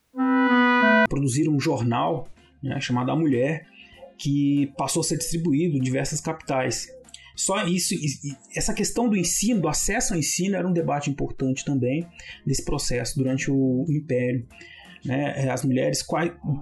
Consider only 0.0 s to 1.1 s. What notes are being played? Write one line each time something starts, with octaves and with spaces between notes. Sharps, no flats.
C4 B4
B3
A3